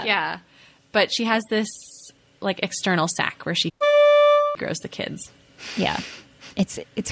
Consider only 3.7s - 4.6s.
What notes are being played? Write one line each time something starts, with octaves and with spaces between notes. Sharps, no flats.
D5